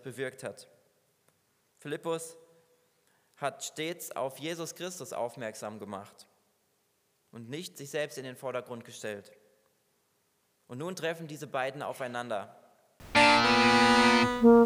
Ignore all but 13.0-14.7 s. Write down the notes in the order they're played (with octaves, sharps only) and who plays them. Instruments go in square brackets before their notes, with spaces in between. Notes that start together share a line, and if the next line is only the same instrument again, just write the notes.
[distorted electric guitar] A#2 [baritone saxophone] D4
[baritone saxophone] B3
[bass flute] A#3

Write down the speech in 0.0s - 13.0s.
bewirkt hat. Philippus hat stets auf Jesus Christus aufmerksam gemacht und nicht sich selbst in den Vordergrund gestellt. Und nun treffen diese beiden aufeinander.